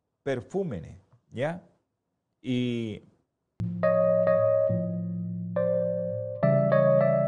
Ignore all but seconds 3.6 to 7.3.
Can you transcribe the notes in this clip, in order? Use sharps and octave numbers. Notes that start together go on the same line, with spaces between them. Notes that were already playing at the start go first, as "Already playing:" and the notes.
Already playing: A2 F3
C#5 D#5
C#5 D#5
A2 F3
C5 D5
C#3 E3 G3 D5 E5
C#5 D#5
D5 E5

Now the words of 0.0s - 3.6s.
perfúmenes, ¿ya? Y